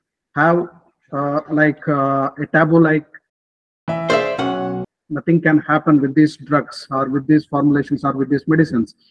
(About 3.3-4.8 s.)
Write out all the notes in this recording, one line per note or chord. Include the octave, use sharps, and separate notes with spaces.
E3 E5
G#4 C5 D5 E5 F5
B1 C#4 F#5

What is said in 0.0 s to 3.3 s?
have uh, like uh, a taboo like